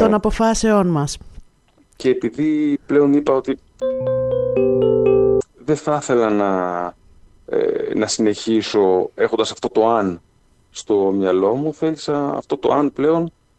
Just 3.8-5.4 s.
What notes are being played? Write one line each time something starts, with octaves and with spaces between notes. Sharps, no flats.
B3 C5
B2
C5
C2
B4
C2
B3 G4
B2
A4
C2
G4
C2